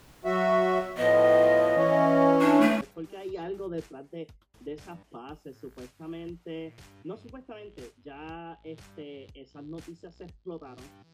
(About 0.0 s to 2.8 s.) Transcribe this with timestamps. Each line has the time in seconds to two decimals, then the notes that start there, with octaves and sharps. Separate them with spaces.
0.25 F#3 F#4 E5
0.98 A2 F3 B3 D#5
1.75 E3 C#4
2.41 D4
2.61 A3